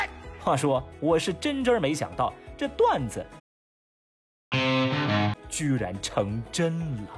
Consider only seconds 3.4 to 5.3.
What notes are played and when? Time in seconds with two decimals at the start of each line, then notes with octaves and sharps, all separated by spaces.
4.54 C3
4.92 D2
5.08 G#2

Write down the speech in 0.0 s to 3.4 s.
话说，我是真真没想到，这段子